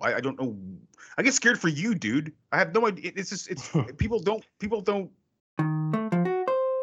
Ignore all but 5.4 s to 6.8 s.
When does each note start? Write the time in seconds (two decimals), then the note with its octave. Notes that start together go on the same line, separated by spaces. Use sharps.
5.59 D#3
5.93 A3
6.12 F3
6.25 F#4
6.48 C5